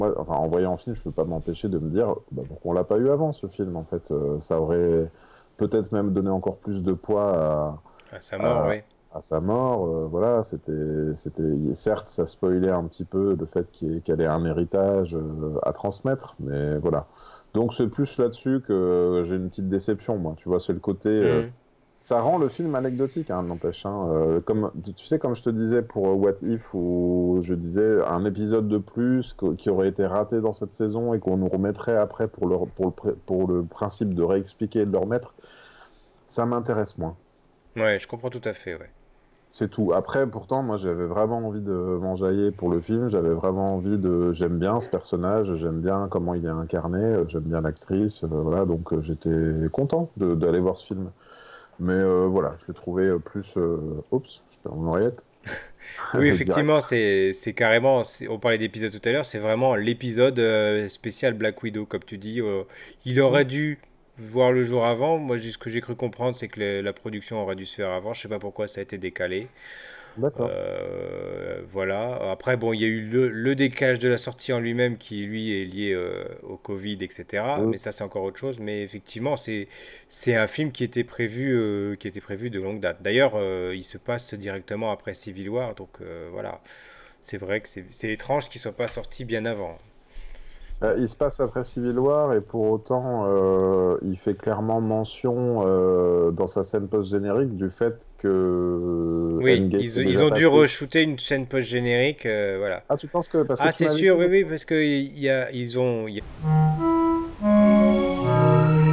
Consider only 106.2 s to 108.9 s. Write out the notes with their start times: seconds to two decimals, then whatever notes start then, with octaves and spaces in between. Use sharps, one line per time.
106.39 D#3
106.76 E4
107.41 F#3 G#3 C#4 C#6
108.18 B2 D#3 A#4 E6